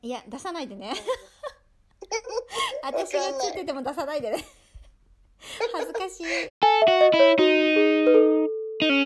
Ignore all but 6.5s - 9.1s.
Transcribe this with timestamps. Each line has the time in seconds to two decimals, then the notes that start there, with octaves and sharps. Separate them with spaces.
6.63 A4 G#5
6.82 E5
6.88 F#4
7.01 D#5
7.14 E4
7.19 C#5
7.39 D#4 F#4
7.76 G#4
8.07 B4
8.14 A4
8.82 D#4
8.89 C#4